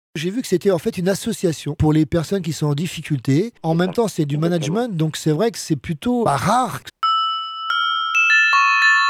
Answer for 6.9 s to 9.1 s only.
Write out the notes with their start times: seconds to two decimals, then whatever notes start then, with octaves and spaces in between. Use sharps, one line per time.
7.03 E6
7.70 F6
8.15 E7
8.30 A6
8.53 C#6
8.82 A6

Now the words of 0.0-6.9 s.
J'ai vu que c'était en fait une association pour les personnes qui sont en difficulté. En même temps, c'est du management, donc c'est vrai que c'est plutôt bah, rare que